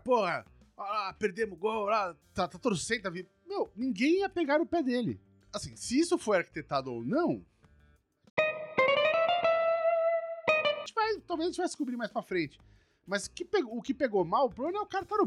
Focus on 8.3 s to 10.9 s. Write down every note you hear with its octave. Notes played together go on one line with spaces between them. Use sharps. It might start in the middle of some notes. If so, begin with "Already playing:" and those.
D#5
C5
C#5
D5
D#5
E5
F5
E5
D#5
D5